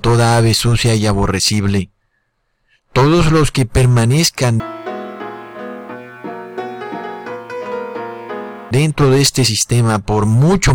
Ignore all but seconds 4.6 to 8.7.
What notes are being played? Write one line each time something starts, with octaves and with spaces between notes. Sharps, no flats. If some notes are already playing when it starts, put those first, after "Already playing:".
Already playing: A#2 E4
G#3 B3 F#4
A#2 G#4
G#3 B3
B2
F#3 A#3
B2 F#4
G#4
F#3 A#3
G#4
A#2 B4
B4
G#3 B3 B4
A#4
A#2 A#4
G#3 B3 G#4